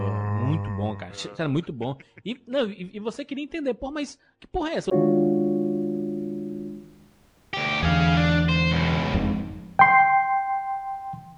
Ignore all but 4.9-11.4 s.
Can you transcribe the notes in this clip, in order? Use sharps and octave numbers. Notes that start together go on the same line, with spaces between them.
D#3 G#3 D4 F4 F#4 C#5
D2 G4
E2 D3 G#4 F5
D4
C5
C#2 B2
F#1 F2 G#2
G5 C6